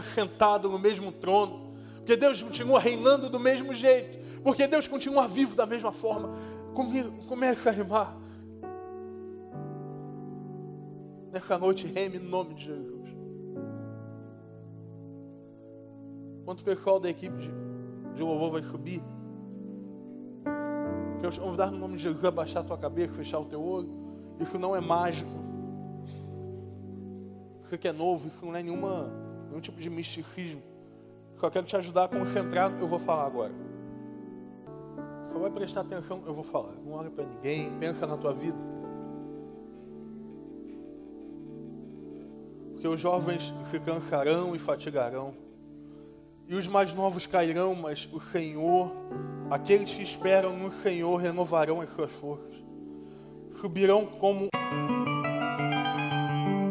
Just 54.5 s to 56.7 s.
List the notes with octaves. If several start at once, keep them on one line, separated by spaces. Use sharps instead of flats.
B3 C#5
D3
B3
D3 D5
D3 E5
B3 F5
D3 F5
G5
B3
G5
D3 G#5
D3 G5
D3
G3